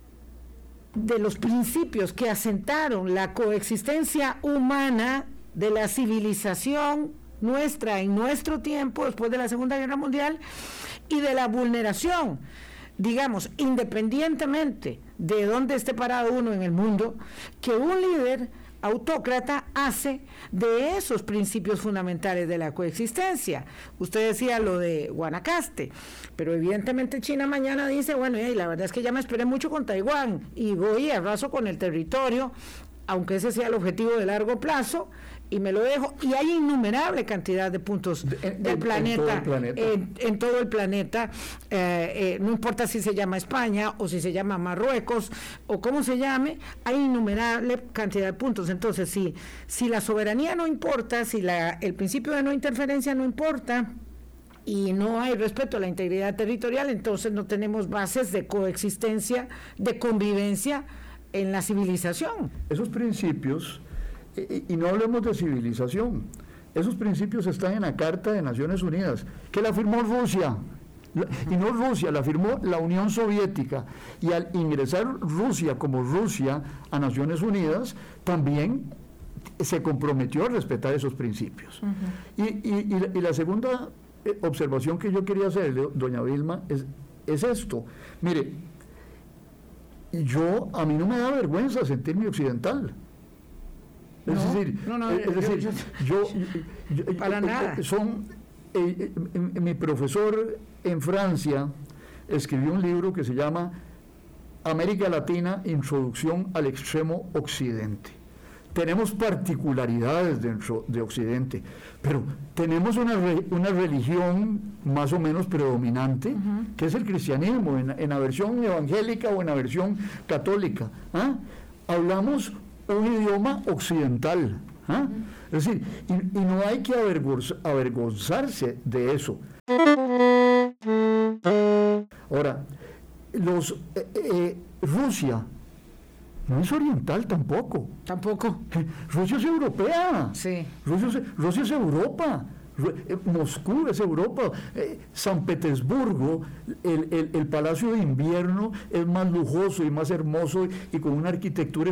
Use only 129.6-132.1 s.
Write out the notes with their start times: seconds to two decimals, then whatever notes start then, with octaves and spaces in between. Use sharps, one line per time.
129.69 B3
129.78 E4
129.86 D4
129.96 C4
130.07 B3
130.18 B3
130.85 A3
131.46 F3
131.51 G#3